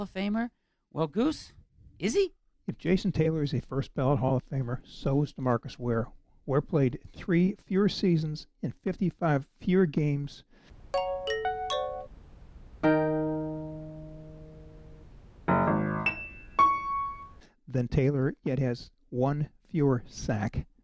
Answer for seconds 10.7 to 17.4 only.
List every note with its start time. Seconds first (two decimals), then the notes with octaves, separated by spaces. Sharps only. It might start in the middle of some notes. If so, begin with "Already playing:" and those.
10.94 C#5 F#5 A#5
11.27 A4 A#6
11.45 F#5
11.70 C5 D5 C#6
12.83 D#3 A#4 G5
15.48 F#1
15.67 G#1
16.06 E7
16.59 C#6